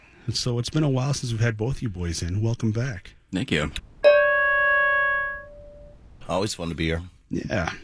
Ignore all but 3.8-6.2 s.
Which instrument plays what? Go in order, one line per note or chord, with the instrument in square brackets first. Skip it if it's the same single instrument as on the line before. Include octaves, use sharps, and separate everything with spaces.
[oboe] C#5 [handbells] D5